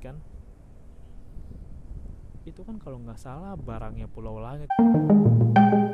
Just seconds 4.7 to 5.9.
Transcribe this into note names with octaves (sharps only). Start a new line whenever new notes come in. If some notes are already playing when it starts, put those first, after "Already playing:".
Already playing: G5
A#3
D#3
G#3
A#2
A#2
G#3 G5
G#3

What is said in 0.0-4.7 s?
kan itu kan kalau nggak salah barangnya Pulau Langit